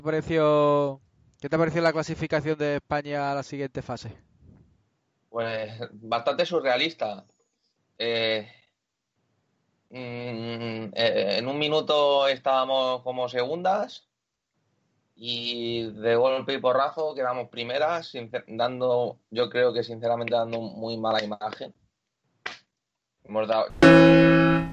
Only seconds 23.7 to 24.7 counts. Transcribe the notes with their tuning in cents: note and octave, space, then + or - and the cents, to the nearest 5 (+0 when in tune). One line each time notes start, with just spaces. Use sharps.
E3 +0 C#4 -40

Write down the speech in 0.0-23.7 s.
pareció qué te pareció la clasificación de España a la siguiente fase? Pues bastante surrealista. Eh, mm, eh, en un minuto estábamos como segundas y de golpe y porrazo quedamos primeras, dando, yo creo que sinceramente dando muy mala imagen hemos dado,